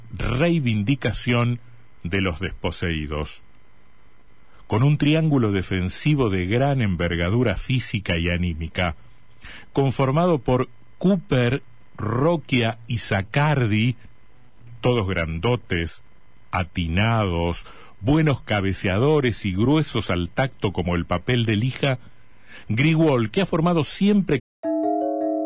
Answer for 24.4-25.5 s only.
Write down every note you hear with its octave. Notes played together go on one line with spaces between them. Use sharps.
D#4 E5
G#4 F5
C#5
D#4 E5